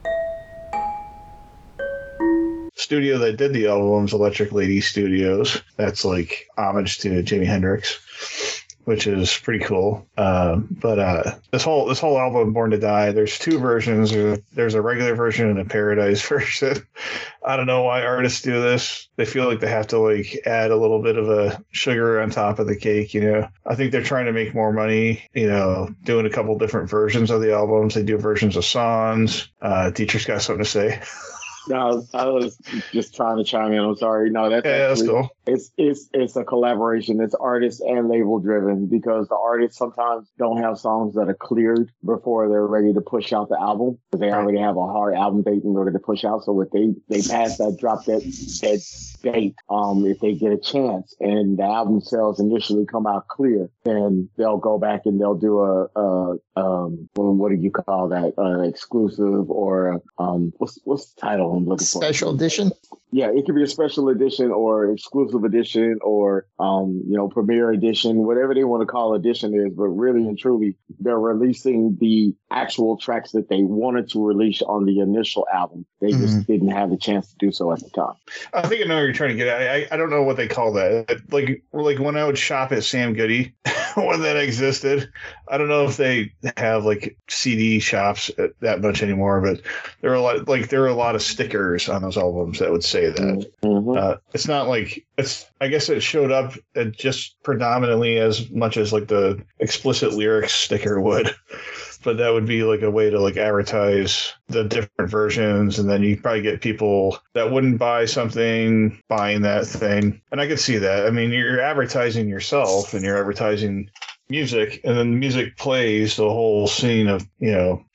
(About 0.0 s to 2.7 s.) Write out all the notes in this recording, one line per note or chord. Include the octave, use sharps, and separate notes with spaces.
E5
G#5
C#5
E4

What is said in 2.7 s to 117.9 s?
Studio that did the album is Electric Lady Studios. That's like homage to Jimi Hendrix, which is pretty cool. Um, but uh, this whole this whole album, Born to Die, there's two versions. There's, a regular version and a Paradise version. I don't know why artists do this. They feel like they have to like add a little bit of a sugar on top of the cake. You know, I think they're trying to make more money. You know, doing a couple different versions of the albums. They do versions of songs. Uh, Dietrich's got something to say. No, I was just trying to chime in. I'm sorry. No, that's Yeah, that's actually, cool. it's it's it's a collaboration. It's artist and label driven because the artists sometimes don't have songs that are cleared before they're ready to push out the album because they Right. already have a hard album date in order to push out. So if they they pass that drop that that date, um, if they get a chance and the album sales initially come out clear, then they'll go back and they'll do a, a um what, what do you call that uh, exclusive or um what's what's the title I'm looking for Special edition. yeah, it could be a special edition or exclusive edition or, um, you know, premiere edition, whatever they want to call edition is. But really and truly, they're releasing the actual tracks that they wanted to release on the initial album. They just didn't have the chance to do so at the time. I think I know what you're trying to get at. I, I don't know what they call that. Like like when I would shop at Sam Goody when that existed. I don't know if they have like CD shops uh, that much anymore, but there are a lot like there are a lot of stickers on those albums that would say that. Mhm. Uh, it's not like it's. I guess it showed up uh, just predominantly as much as like the explicit lyrics sticker would, but that would be like a way to like advertise the different versions, and then you probably get people that wouldn't buy something buying that thing, and I could see that. I mean, you're advertising yourself, and you're advertising music, and then the music plays the whole scene of you know.